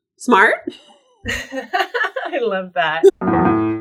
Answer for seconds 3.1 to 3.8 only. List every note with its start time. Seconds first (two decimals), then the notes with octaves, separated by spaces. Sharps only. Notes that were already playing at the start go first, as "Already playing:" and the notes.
3.21 F#2
3.27 A2
3.33 E2
3.39 F#2
3.45 A2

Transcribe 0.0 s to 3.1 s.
smart? I love that.